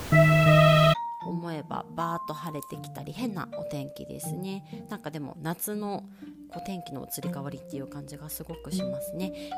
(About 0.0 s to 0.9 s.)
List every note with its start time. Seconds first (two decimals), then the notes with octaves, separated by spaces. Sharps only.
0.12 D#3 E5
0.46 D#3 D#5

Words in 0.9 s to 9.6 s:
思えばバーッと晴れてきたり変なお天気ですね。なんかでも夏のこう天気の移り変わりっていう感じがすごくしますね。